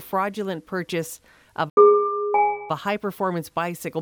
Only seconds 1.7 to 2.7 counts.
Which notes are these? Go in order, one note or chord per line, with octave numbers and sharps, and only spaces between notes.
G#4
G#5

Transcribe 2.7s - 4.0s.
a high performance bicycle